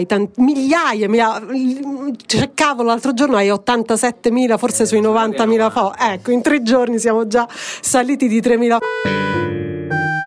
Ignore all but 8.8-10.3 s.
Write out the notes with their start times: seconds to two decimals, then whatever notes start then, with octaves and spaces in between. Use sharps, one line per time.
8.82 A4 B4 B5
9.05 F#2 D3 G3
9.34 G#2 F4
9.91 D#3 G5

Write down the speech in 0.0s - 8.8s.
tant- migliaia, migliaia cercavo l'altro giorno, hai 87.000, forse eh, sui 90.000 follower. Ecco, in tre giorni siamo già saliti di 3.000